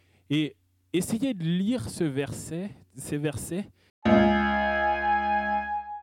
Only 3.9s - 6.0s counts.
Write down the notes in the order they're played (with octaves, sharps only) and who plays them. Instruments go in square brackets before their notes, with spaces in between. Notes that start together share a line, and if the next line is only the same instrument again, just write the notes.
[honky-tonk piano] C#2 [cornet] G#5